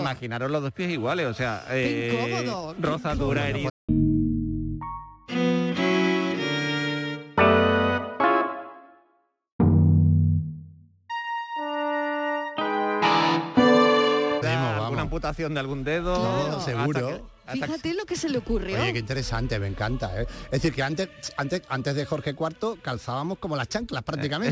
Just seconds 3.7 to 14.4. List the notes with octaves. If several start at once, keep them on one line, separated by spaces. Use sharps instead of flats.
G1 G#2 D3 A#3 D#4
A#5 C#6
F3 B3
F#3 C#4 E4
D3 A#4
F#2 A3 B3 G4 A4 D5 D#5 F#5
C#4 E4 F4 G#4 C#6
F#2 D#3 G3 A#3
A#5
D4
G#3 D#4 B4 G5
D3 E3 G#4 A#4 D5 D#5
D3 B3 C5 D5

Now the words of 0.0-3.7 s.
Imaginaros los dos pies iguales, o sea, Qué eh, incómodo, qué rozadura, incómodo.